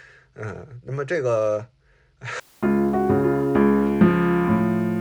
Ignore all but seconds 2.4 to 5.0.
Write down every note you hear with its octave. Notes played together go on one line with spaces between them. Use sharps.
C#2 F4
F#4
C#3
F4
C#2
F3
A2